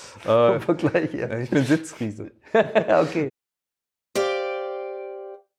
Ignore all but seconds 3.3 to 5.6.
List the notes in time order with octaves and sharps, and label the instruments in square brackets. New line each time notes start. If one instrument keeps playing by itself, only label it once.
[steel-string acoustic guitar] G4 C5 D5 F5 G5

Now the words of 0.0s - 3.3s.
der, Äh, Vergleich her. ich bin Sitzriese. okay.